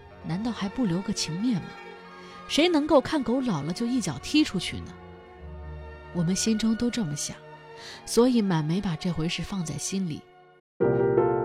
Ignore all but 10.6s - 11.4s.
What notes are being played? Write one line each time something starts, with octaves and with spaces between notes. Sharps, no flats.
C2 A#2 F3 G4 A#4
G4 A#4
F4 A4